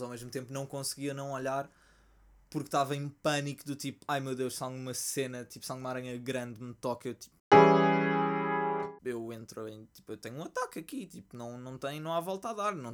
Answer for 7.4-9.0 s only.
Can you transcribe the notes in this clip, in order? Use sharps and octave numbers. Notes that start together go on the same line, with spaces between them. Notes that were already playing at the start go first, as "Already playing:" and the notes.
E3 G3 C#4 E4 G#4